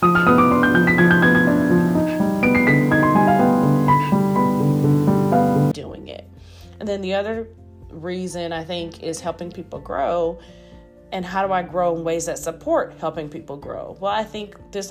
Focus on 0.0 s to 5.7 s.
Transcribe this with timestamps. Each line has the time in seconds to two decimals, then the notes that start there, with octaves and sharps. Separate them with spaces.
0.02 F3 D#6
0.15 F6
0.26 B3 D#6
0.38 D6
0.51 D4 C6
0.63 G6
0.74 F3 G6
0.87 B6
0.98 F3 G#6
1.11 G6
1.22 B3 G#6
1.35 G#6
1.47 D4
1.70 F3
1.95 D#4
2.20 G3
2.43 B3 D7
2.55 C7
2.67 D3 B6
2.91 D#4 G#6
3.03 C6
3.15 G3 G#5
3.27 F5
3.39 B3 G5
3.63 D3
3.88 D3 B5
4.12 G3
4.36 B3 B5
4.60 D3
4.84 D3
5.07 G3
5.32 B3 F5
5.56 D3